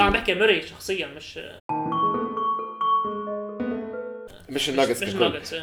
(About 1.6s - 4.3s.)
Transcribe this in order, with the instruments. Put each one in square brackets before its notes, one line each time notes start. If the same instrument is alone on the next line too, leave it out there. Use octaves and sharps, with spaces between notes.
[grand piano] D#3 [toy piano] A5
[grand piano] E3
[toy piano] C#6
[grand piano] G#3
[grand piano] B3 [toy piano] A4
[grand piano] A3
[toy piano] C#6
A4
C#6
[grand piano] G#3 [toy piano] C#6
[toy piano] D#5
A4
[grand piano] B3
[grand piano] A3 [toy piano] E5
[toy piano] B4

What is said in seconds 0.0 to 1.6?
عم بحكي Murray شخصيا مش